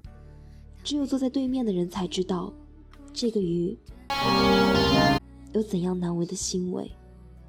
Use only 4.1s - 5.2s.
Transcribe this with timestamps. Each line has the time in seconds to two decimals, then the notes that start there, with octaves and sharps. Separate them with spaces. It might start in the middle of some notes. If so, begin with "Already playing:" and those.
Already playing: C#4
4.21 C3 G3 A#3
4.39 C2
4.57 C3 G3 A#3
4.74 C#2 F4
4.92 C#3 G#3 D#4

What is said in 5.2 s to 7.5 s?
有怎样难闻的腥味。